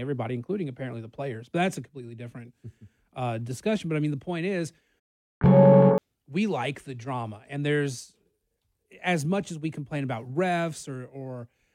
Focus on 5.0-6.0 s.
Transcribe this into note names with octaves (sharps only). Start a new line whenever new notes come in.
C#3 F#3 G3 G#4 A4 C#5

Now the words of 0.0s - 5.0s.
everybody, including apparently the players. But that's a completely different uh, discussion. But I mean, the point is,